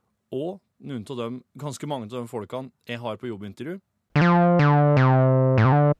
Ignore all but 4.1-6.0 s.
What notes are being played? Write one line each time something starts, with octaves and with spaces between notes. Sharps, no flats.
D3
F3
D3
C3
A2
C3
D3